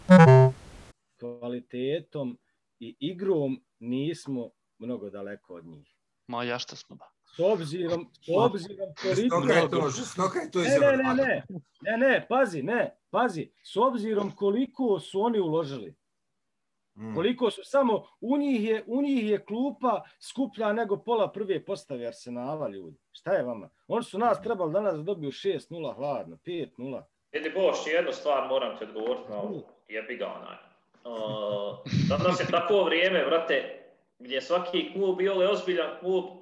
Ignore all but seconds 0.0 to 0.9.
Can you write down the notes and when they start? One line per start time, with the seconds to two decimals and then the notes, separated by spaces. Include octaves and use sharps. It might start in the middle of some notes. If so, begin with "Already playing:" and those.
0.10 F#3
0.18 E3
0.26 C3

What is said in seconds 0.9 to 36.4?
kvalitetom i igrom nismo mnogo daleko od njih. Ma ja šta smo ba. S obzirom, s obzirom koliko... Žestoka je to, je to Ne, ne, ne, ne, ne, ne, pazi, ne, pazi, s obzirom koliko su oni uložili, Mm. koliko su samo, u njih je, u njih je klupa skuplja nego pola prve postave Arsenala, ljudi. Šta je vama? Oni su nas trebali danas da dobiju 6-0 hladno, 5-0. Vidi Boš, jednu stvar moram ti odgovoriti na ovo, jebi ga onaj. Uh, danas je tako vrijeme, vrate, gdje svaki klub, i ole ozbiljan klub,